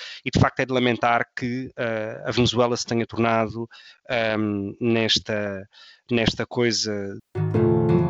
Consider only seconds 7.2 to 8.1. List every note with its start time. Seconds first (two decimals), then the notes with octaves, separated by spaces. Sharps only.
7.35 G#2 D#3 F#4
7.54 F2 A#2 C#3 A3 F4
7.89 F2 E3 F#3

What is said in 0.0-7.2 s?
E de facto é de lamentar que uh, a Venezuela se tenha tornado um, nesta, nesta coisa